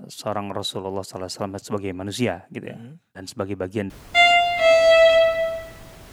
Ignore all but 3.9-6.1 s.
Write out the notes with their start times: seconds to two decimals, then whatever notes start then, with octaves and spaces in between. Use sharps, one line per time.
4.15 F5
4.59 E5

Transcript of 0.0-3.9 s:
seorang Rasulullah SAW sebagai manusia gitu ya Hmm. dan sebagai bagian